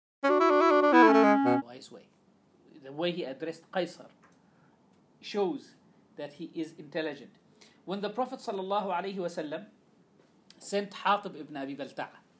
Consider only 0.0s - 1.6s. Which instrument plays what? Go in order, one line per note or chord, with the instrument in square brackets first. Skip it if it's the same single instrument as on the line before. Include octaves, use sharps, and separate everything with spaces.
[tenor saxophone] C#4
[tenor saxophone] D4 [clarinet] F#4
[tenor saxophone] E4
D4
E4
D4
D4
[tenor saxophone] B3 [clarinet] E4
[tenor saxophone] A3
[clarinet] C#4
[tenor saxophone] A3
G#3
B2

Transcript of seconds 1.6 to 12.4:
wise way. The way he addressed Qaisar shows that he is intelligent. When the Prophet ﷺ sent Hatib ibn Abi Balta'a,